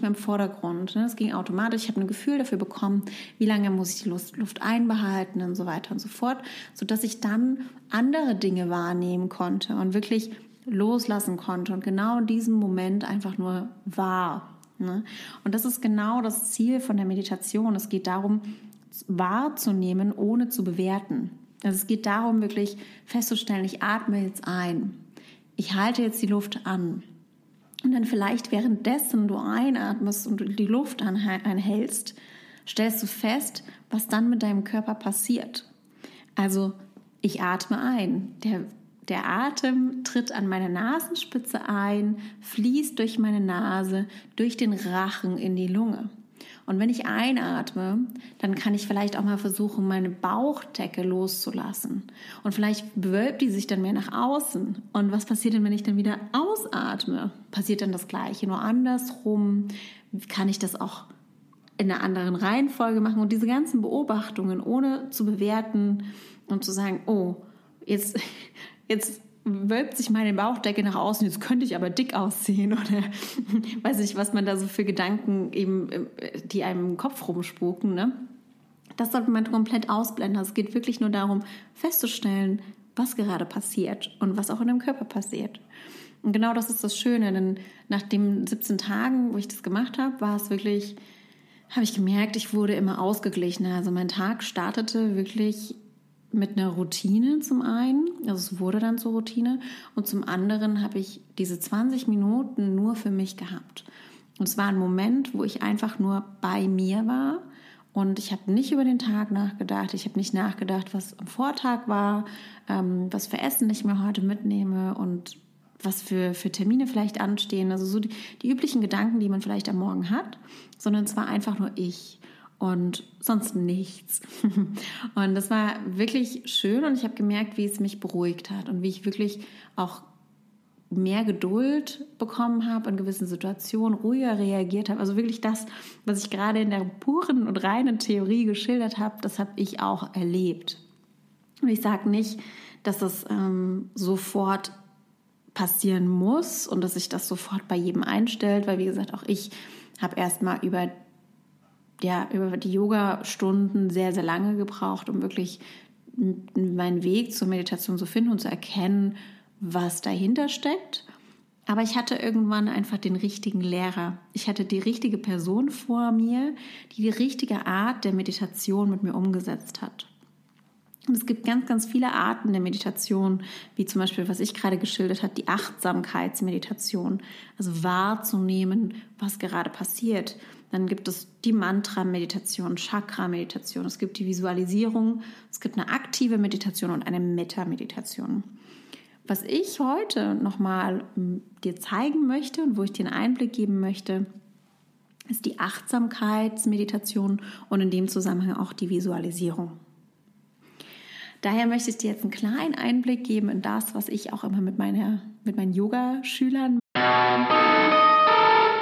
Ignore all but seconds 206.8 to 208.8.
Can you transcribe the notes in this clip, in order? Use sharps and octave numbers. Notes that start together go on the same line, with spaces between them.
B2
D#4 A4
D#5
A4 A#4